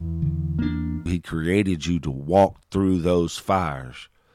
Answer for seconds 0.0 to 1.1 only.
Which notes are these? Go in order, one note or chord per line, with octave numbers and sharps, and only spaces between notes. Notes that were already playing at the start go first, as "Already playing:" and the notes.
Already playing: E2
D3
A#3 D4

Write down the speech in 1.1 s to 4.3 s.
He created you to walk through those fires